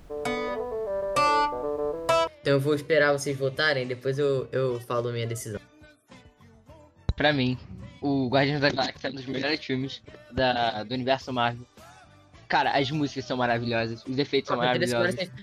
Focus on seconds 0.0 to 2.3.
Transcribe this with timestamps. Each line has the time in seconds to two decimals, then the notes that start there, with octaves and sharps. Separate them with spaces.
0.10 D3
0.25 D3 B3
0.36 D3
0.48 G3
0.55 A3
0.59 B3
0.71 A3
0.86 G3
1.02 G3
1.16 F#3 D4
1.28 A2
1.52 B2
1.63 D3
1.78 D3
1.93 E3
2.09 E4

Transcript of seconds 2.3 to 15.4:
Então eu vou esperar vocês votarem, depois eu, eu falo minha decisão. Pra mim, o Guardiões da Galáxia é um dos melhores filmes da, do universo Marvel. Cara, as músicas são maravilhosas, os efeitos são maravilhosos.